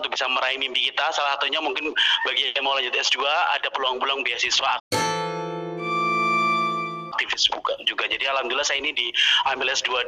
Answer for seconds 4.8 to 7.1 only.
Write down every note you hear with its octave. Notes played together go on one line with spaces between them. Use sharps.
E3 F3 A4
A3 D6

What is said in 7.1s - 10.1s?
aktivis juga. Jadi alhamdulillah saya ini di ambil S2